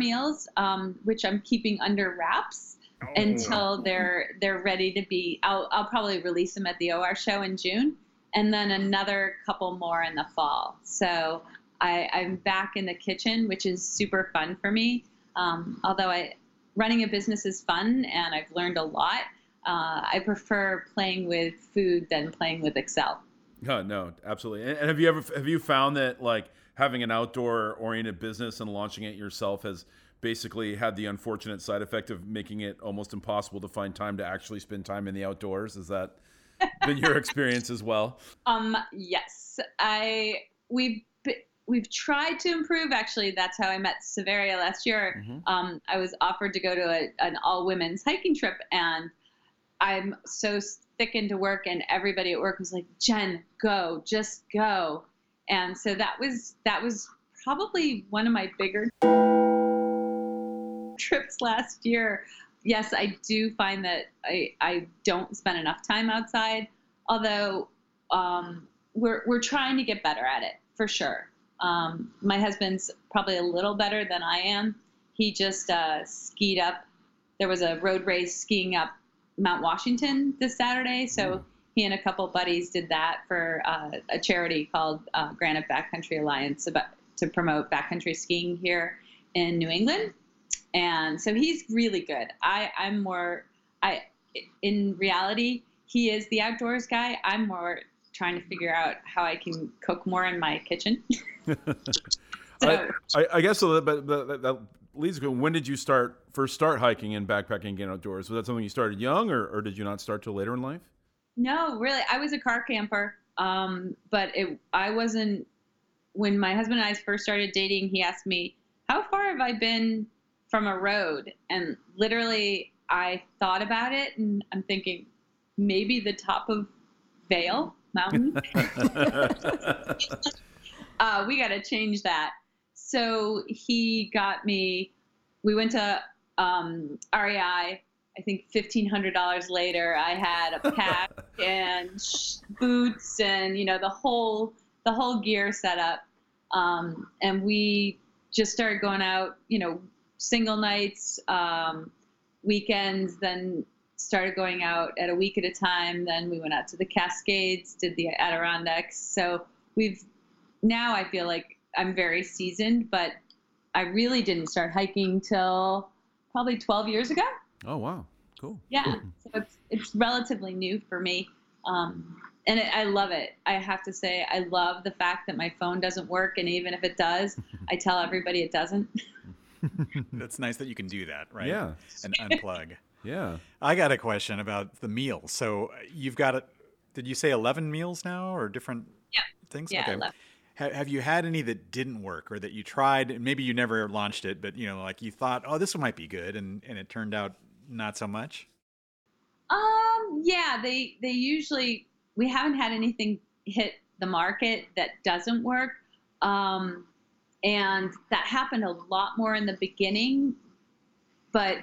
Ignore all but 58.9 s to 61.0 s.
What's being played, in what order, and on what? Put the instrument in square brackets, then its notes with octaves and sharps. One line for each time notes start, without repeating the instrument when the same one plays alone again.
[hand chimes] A3 E4 B4 G5